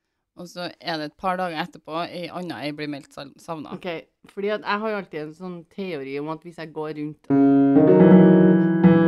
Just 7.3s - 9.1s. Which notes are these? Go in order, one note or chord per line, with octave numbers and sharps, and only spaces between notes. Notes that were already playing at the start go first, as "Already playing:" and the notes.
Already playing: C#3
D#3
F#3
E3
E3
E3